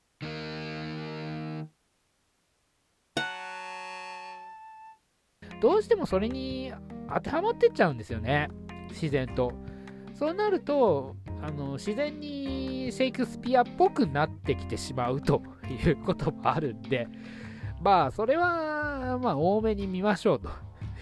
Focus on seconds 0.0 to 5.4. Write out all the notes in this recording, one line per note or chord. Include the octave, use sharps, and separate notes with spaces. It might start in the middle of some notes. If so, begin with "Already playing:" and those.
D#3 A#3
F#3 F#5 A5